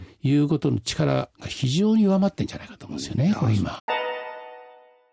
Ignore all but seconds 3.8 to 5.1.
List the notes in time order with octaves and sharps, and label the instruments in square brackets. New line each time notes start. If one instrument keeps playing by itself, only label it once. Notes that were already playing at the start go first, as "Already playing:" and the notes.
[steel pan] B4 D#5 F#5 A5 A#5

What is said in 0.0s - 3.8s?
いうことの力が非常に弱まってんじゃないかと思うんですよね、これ今。